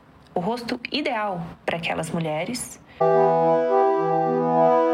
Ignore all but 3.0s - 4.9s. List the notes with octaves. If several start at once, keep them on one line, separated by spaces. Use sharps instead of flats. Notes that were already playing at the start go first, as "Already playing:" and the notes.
Already playing: E3 G4
B3
E4
G4
E3
B3
E4